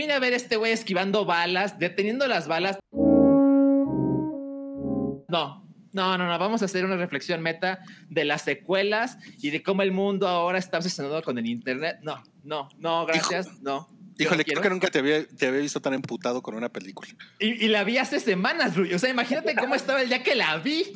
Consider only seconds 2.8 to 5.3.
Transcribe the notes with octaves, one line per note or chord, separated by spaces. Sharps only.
E2 D#3 A3 C#4
C#2 C3 F#3 D#4
C#4
D#2 C#3 G#3 C4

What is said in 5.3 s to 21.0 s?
No, no, no, no. Vamos a hacer una reflexión meta de las secuelas y de cómo el mundo ahora está obsesionado con el Internet. No, no, no, gracias. no. Híjole, creo que nunca te había, te había visto tan emputado con una película. Y, y la vi hace semanas, Rui. O sea, imagínate cómo estaba el día que la vi.